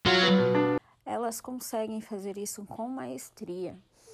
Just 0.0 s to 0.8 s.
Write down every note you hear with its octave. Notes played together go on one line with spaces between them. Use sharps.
F#3 F4
B3
B2
D4